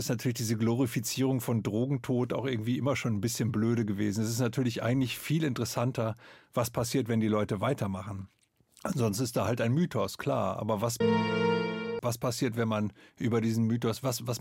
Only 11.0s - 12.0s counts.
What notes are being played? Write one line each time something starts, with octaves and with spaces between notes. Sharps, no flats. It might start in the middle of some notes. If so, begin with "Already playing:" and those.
Already playing: A2 F3 A3 A#4